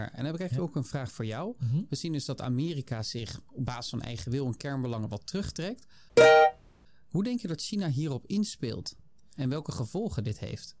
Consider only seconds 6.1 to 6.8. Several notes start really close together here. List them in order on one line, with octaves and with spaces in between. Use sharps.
A#4 D#5 G5